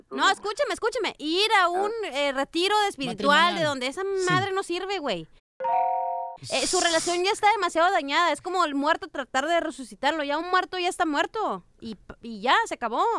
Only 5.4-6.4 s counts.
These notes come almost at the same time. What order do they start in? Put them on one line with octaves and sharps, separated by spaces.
C5 A#5 F5 F#5